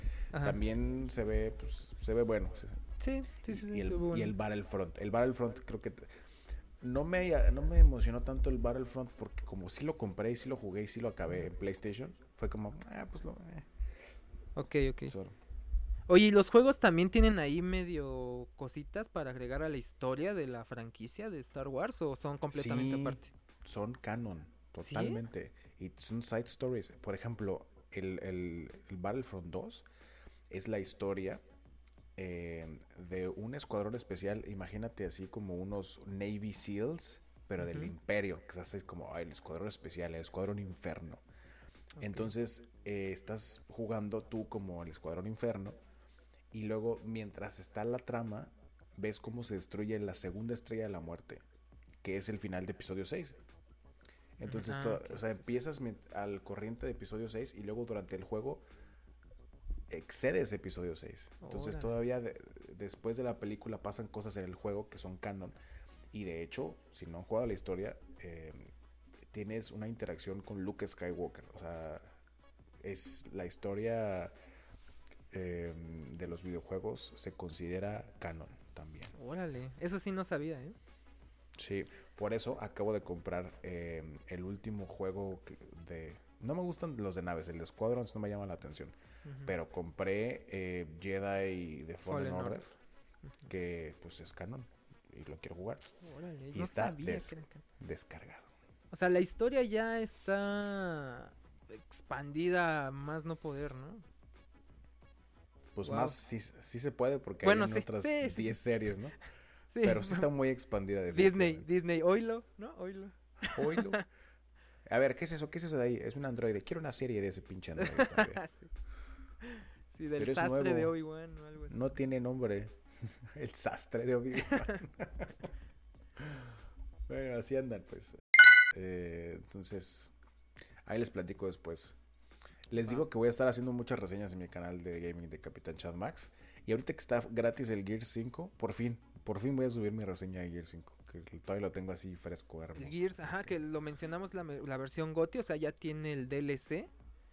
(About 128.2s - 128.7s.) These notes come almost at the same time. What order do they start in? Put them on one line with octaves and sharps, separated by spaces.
C7 F#6 B6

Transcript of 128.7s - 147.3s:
Eh, entonces, ahí les platico después. Les digo que voy a estar haciendo muchas reseñas en mi canal de gaming de Capitán Chad Max. Y ahorita que está gratis el Gear 5, por fin, por fin voy a subir mi reseña de Gear 5, que todavía lo tengo así fresco, hermoso. Gears, ajá, que lo mencionamos la, la versión GOTI, o sea, ya tiene el DLC,